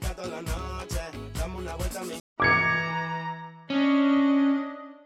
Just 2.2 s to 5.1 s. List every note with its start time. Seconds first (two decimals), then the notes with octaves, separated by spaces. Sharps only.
2.40 E3 A#5 D6 G#6 C#7
3.70 C#4 D4 D#5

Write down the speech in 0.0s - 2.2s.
gato en la noche, dame una vuelta a mi